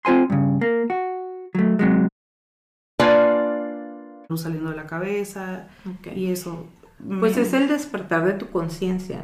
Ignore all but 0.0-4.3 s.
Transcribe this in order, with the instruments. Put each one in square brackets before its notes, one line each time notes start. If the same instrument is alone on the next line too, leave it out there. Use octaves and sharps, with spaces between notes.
[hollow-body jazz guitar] C4 F4 C5 G#5 C6
G2 C#3
A#3
F#4
F#3 A3
C3 F#3 G#3
[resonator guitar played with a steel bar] A#3 D4 F4 B4 D5 G#5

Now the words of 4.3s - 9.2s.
luz saliendo de la cabeza y eso. Pues es el despertar de tu conciencia,